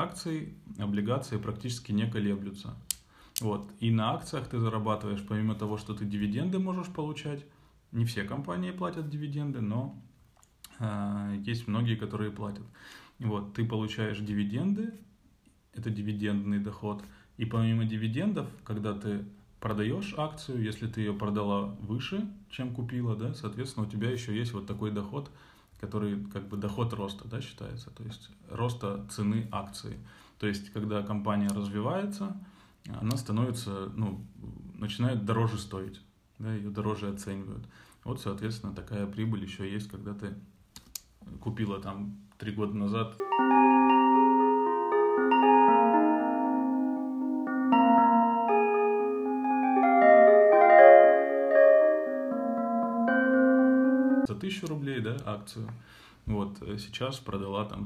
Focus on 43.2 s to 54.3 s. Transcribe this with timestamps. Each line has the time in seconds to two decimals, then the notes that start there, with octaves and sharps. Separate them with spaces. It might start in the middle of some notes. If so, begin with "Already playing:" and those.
Already playing: G4
43.32 A#5
43.39 C4
43.51 G#5
43.64 G4
43.70 A#5
43.90 C4 A#5
44.15 G#4
44.40 G#4
44.66 F4
44.92 G#4
45.17 C4
45.31 A#5
45.43 G#4 G#5
45.68 A#3
45.94 D#4
46.19 C4
46.45 C4
46.70 D#4
46.96 C4
47.22 D#4
47.47 C4
47.72 A#3 A#5
47.98 A#3
48.23 A#3
48.48 G#4 G#5
48.74 G#4
49.00 C4
49.25 C4 G#5
49.44 G#5
49.51 C4
49.63 G5
49.76 G4
49.83 F5
50.02 A#3 D#5
50.27 G#4
50.52 F4 G5
50.61 F5
50.70 D#5
50.78 G#4 C#5
51.03 C#4
51.29 G#4
51.51 D#5
51.55 G4 C#5
51.81 D#4
52.06 C4
52.31 A#3
52.57 A#3
52.83 A#3
53.08 C4 C5
53.33 C4
53.58 C4
53.84 C#4
54.10 C#4